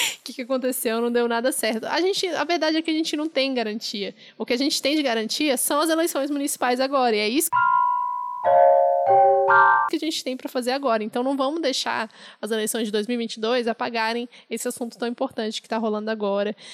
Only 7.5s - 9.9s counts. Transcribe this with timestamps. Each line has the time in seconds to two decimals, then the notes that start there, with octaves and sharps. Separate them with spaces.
7.53 B5 C6 F6
8.44 C#5 D#5 F5 A5
9.07 G4 C#5 G5
9.48 A5 A#5 C6 D6 F6 G6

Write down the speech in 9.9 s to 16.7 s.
que a gente tem para fazer agora. Então não vamos deixar as eleições de 2022 apagarem esse assunto tão importante que está rolando agora,